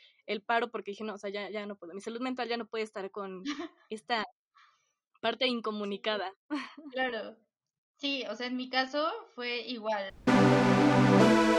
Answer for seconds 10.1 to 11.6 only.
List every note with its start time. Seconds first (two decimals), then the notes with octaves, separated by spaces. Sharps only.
10.27 C3 G3 B3 D4
11.19 A3 E4 B4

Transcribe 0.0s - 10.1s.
el paro porque dije, no, o sea, ya, ya no puedo. Mi salud mental ya no puede estar con esta parte incomunicada. Claro. Sí, o sea, en mi caso fue igual.